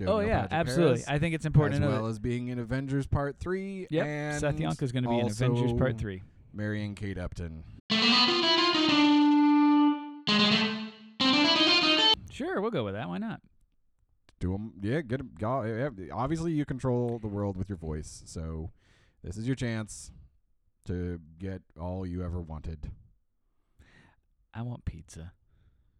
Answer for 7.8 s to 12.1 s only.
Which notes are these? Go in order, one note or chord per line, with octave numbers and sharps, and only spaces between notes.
A3
A#3
B3
F4
E4
F4
D#4
D4
G#3
G#3
A3
C4
D4
E4
D#4
F4
D#4
A4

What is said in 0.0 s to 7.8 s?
Oh Neil yeah, Patrick absolutely. Harris, I think it's important as to know. well that- as being in Avengers Part Three. yep, and Seth Yonka's going to be in Avengers Part Three. Marrying Kate Upton.